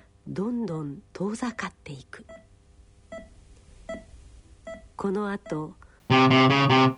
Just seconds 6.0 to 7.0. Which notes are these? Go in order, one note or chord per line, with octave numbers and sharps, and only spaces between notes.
C3
C3
C#3
C3